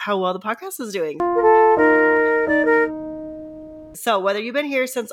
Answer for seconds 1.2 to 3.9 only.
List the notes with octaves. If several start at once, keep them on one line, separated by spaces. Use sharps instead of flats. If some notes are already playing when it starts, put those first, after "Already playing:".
Already playing: F4
A#4
A4
D#4 A#4
D#4 D5
A#4